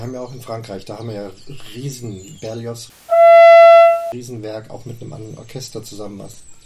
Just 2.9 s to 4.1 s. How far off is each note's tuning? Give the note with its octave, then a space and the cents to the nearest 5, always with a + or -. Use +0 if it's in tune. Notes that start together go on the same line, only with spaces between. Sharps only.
E5 +35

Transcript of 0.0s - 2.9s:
haben ja auch in Frankreich, da haben wir ja riesen, Berlioz